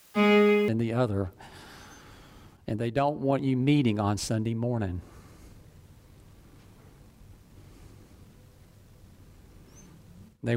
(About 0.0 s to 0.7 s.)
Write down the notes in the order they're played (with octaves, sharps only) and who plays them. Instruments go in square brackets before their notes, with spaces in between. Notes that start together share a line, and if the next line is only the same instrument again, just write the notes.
[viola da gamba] G#3 [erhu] G#4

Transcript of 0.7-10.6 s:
and the other. And they don't want you meeting on Sunday morning. They